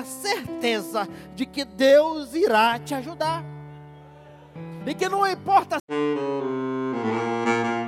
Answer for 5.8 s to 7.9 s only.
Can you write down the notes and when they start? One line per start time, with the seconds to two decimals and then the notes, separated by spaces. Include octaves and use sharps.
5.90 D3
6.15 C#3
6.41 C3
6.93 A#2
7.03 A2
7.11 A#2
7.45 A#2
7.63 A#2